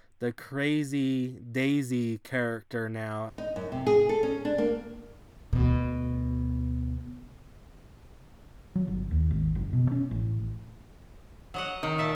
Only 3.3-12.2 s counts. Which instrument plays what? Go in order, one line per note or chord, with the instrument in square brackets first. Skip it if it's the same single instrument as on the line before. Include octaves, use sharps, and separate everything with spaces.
[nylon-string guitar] D#4
F#2
C3
G#4
A4
C#4
D4
A#3
[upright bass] D2 B2
[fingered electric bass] F#3
G1
D#2
G#1
F#1
B2
C#4
A1
[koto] F#3 D#5 F#5
[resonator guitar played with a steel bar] D#3
[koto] A#2 E5 A5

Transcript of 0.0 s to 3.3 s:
the crazy Daisy character now.